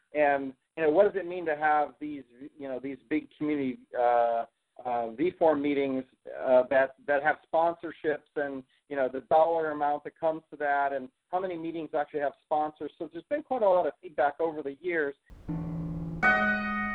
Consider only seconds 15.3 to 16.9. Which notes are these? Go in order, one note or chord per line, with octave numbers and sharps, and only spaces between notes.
D1 E3 D4
G#3 D#5 F#5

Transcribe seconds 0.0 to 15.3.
And you know what does it mean to have these you know these big community uh, uh, vForum meetings uh, that that have sponsorships and you know the dollar amount that comes to that and how many meetings actually have sponsors. So there's been quite a lot of feedback over the years